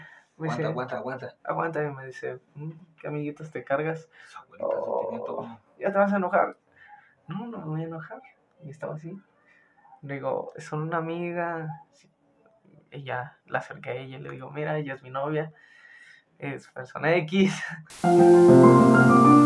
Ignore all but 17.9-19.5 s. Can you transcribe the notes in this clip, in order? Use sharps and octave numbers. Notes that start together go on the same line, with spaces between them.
F3 F5
F3 G5
F4
C3
A#3 C6
C3
A#3 F6
C3 D6
D4 D6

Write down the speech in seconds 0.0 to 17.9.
Me Aguanta, dice, aguanta, aguanta. aguanta. Y me dice, "Mm, ¿qué amiguitos te cargas? Oh. ¿Ya te vas a enojar? No, no me voy a enojar. Y estaba así. Le digo, son una amiga. Ya la acerqué a ella y le digo, mira, ella es mi novia. Es persona X.